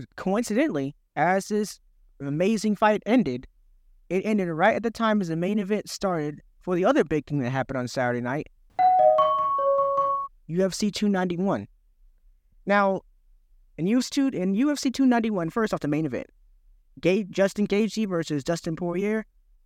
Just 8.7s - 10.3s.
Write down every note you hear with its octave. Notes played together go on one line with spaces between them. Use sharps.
F#5
D#5
C#6
C#6
C#5
C#6
C#6